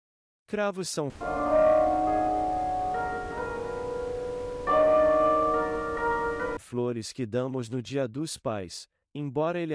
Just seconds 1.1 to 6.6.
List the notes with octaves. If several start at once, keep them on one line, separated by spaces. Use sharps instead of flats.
F#2 D3 F#3 D4 F4
D4
D#4
F4
F#4
G#4
A#4
A#4
B4
D#3 F#3 D4 D5
A#4
A#4
B4